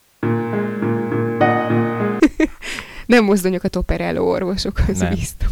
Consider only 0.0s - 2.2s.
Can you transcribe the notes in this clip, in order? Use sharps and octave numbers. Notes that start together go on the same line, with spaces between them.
A#2
G#3
A#2
A#2
A#2 D#5 F#5
A#2
G#3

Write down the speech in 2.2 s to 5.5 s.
nem mozdonyokat operáló orvosok, az Nem, biztos.